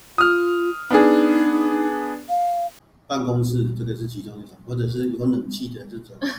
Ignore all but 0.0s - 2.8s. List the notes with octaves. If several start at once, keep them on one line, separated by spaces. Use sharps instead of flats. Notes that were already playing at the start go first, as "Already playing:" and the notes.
F4 D#6 F6
B3 D4 D#4 G#4
F5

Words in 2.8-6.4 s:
办公室，这个是其中一种，或者是有冷气的这种